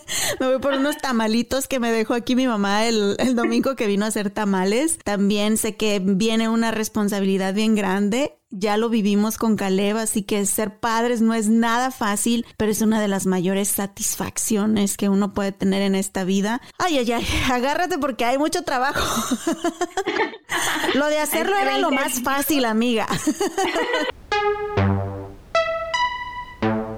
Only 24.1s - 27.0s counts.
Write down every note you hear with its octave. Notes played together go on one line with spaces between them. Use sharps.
G#4
G2
E5
B5
A2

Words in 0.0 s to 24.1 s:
me voy por unos tamalitos que me dejó aquí mi mamá el, el domingo que vino a hacer tamales. También sé que viene una responsabilidad bien grande ya lo vivimos con Caleb, así que ser padres no es nada fácil, pero es una de las mayores satisfacciones que uno puede tener en esta vida. Ay, ay, ay, agárrate porque hay mucho trabajo. lo de hacerlo era lo más fácil, amiga.